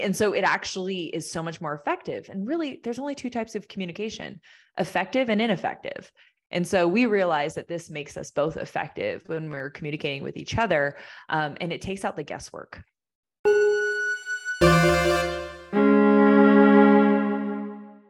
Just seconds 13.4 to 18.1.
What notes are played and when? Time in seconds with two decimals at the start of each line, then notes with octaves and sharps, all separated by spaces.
13.45 G#4 F#6
14.61 D2 E3 F4 C5 D5 D6
15.73 G#3 C#4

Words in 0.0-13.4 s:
And so it actually is so much more effective. And really there's only two types of communication effective and ineffective. And so we realize that this makes us both effective when we're communicating with each other um, and it takes out the guesswork.